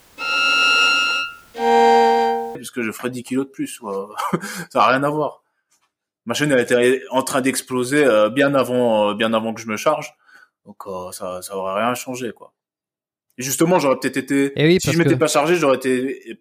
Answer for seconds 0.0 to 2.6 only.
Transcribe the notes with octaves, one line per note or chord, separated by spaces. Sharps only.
E6 F6
A#3 G5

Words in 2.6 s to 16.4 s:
parce que je ferai 10 kilos de plus. Ça a rien à voir. Ma chaîne elle était en train d'exploser euh, bien avant, euh, bien avant que je me charge. Donc euh, ça, ça aurait rien changé quoi. Et justement, j'aurais peut-être été, Eh oui, si je m'étais que- pas chargé, j'aurais été